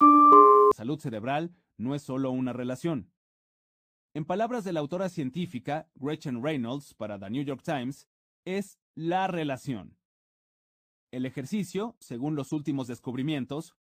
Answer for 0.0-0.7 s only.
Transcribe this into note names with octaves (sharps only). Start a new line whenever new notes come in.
D4 D6
G#4 C6